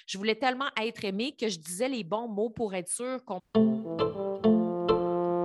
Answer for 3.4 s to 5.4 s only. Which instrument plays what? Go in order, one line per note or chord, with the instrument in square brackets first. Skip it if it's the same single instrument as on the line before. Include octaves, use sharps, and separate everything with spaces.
[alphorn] C3 [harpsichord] A3
[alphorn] E3
[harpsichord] D4 A4 C5
[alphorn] G3
[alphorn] F3 [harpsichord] A3
[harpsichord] D4 A4 C5